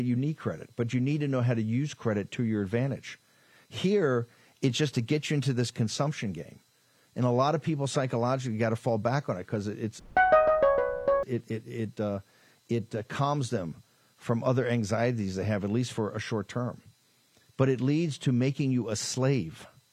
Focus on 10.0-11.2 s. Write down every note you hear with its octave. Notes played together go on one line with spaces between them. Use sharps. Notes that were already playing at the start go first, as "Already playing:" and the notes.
F#5
D#5
D#5
C#5
B4
C#5